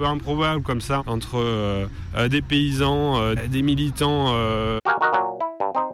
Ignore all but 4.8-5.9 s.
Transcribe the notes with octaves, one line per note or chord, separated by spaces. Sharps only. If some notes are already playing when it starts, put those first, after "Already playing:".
F#4 G4 A#4 F5 G#5
D#3 F#4 A#4 D#5
A#2 F#3
E4
G2
C4 D#4 C5